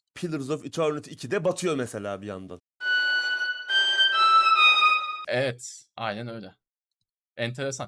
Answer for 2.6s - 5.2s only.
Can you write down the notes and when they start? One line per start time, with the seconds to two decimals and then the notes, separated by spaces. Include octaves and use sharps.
2.84 F#6
3.70 G6
4.14 E6
4.57 D#6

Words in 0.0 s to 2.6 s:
Pillars of Eternity 2'de batıyor mesela bir yandan.